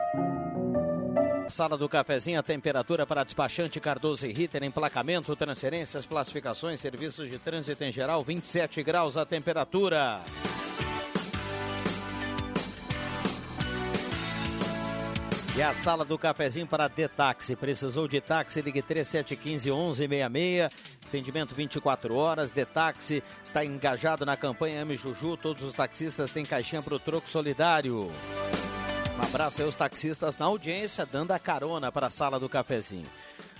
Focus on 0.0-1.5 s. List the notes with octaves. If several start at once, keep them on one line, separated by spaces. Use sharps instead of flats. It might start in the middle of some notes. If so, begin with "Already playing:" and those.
Already playing: D#5 F5
C#3 F3
E2
B2 F#3
E2 D5
B2 F#3
F#2 D5 E5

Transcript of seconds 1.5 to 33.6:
sala do cafezinho, a temperatura para despachante Cardoso e Ritter, emplacamento, transferências, classificações, serviços de trânsito em geral, 27 graus a temperatura. E a sala do cafezinho para Detaxi. Precisou de táxi? Ligue 3715 1166. Atendimento 24 horas. Detaxi está engajado na campanha Ame Juju. Todos os taxistas têm caixinha para o troco solidário. Um abraço aí aos taxistas na audiência, dando a carona para a sala do cafezinho.